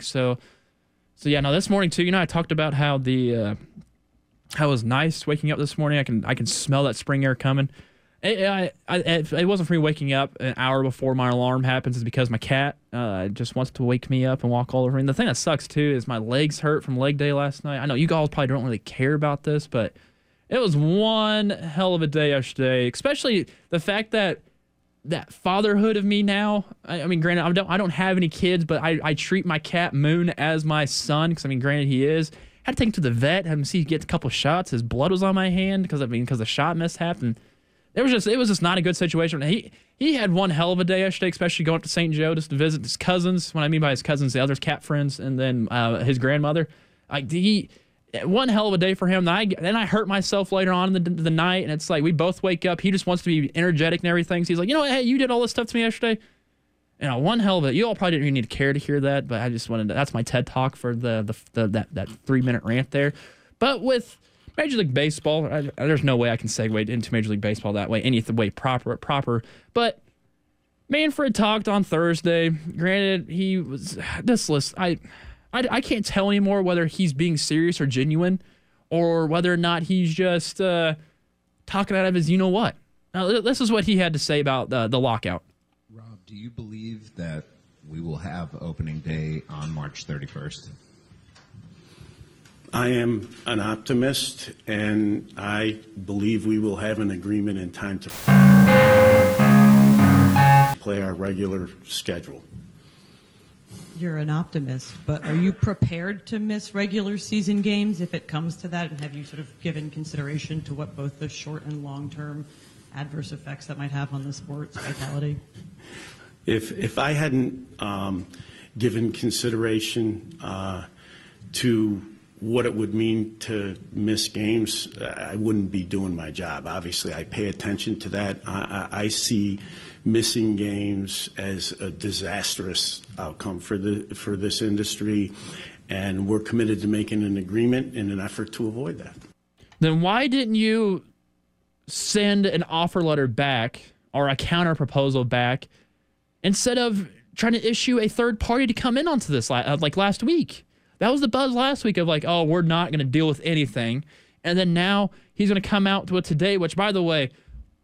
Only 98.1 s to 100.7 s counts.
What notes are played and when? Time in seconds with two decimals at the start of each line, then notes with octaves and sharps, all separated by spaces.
98.28 C#3 G3
98.66 F#2 A2 C5 G#5
99.39 C#3 G#3
99.99 G2 C#3
100.36 C#3 G#5